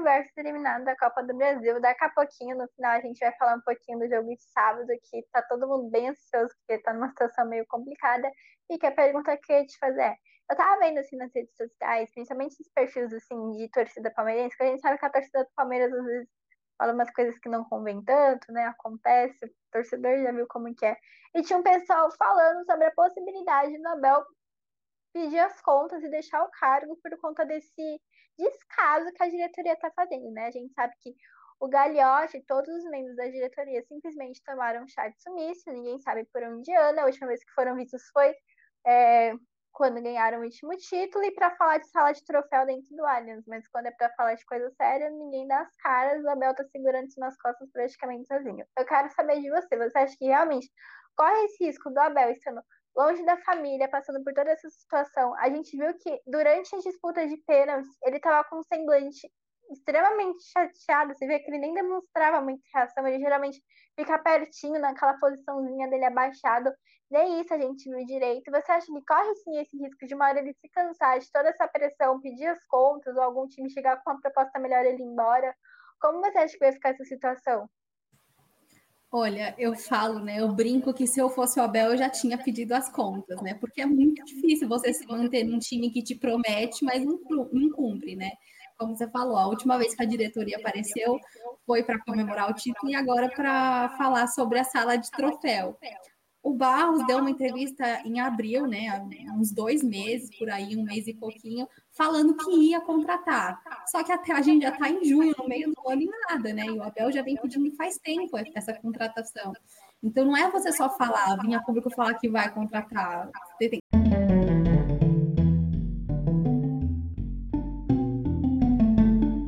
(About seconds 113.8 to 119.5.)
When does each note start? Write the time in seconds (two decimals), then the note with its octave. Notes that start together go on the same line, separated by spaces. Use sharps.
113.93 E2 A3
114.05 A3
114.11 G3
114.29 F#1 F#3
114.42 D3
114.47 E3
114.65 F#1 E3
114.73 D3
114.89 D3
115.01 D3 E3
115.37 E2 E3
115.73 F#1
116.09 F#1 D3
116.27 E3
116.45 D3 B3
116.63 C4
116.81 E2
117.18 F#1
117.53 F#1 D4
117.89 B2 C4
118.25 E2 D4
118.44 C4
118.61 F#1 B3
118.80 A3
118.98 F#1 A3
119.22 D4